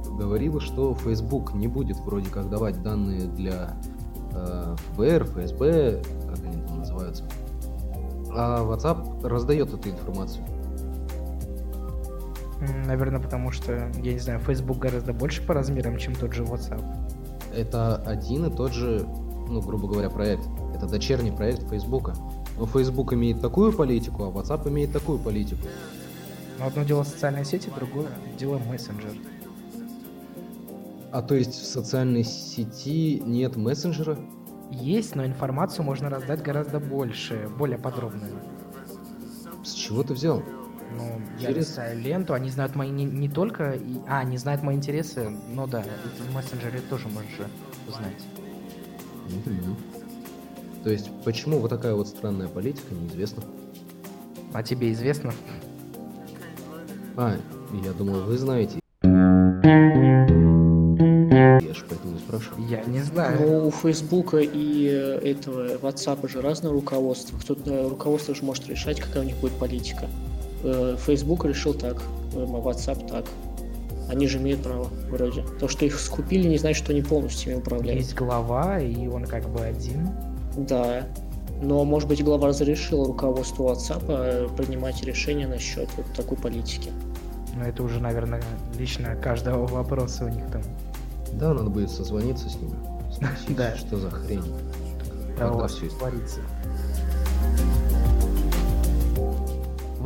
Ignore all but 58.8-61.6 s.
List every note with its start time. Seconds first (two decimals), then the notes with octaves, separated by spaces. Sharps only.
59.04 F#2
59.64 D#3
59.95 C3
60.28 E2
61.00 E3
61.31 C3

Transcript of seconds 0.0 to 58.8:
говорил, что Facebook не будет вроде как давать данные для э, ФБР, ФСБ, как они там называются, а WhatsApp раздает эту информацию. Наверное, потому что, я не знаю, Facebook гораздо больше по размерам, чем тот же WhatsApp. это один и тот же, ну, грубо говоря, проект. Это дочерний проект Фейсбука. Но Facebook имеет такую политику, а WhatsApp имеет такую политику. Но одно дело социальные сети, другое дело мессенджер. А то есть в социальной сети нет мессенджера? Есть, но информацию можно раздать гораздо больше, более подробную. С чего ты взял? Ну, я Через- листаю ленту, они знают мои не, не только... и- а, они знают мои интересы, ну да, это в мессенджере тоже можешь узнать. Мгм. То есть почему вот такая вот странная политика, неизвестно. А тебе известно? А, я думал, вы знаете,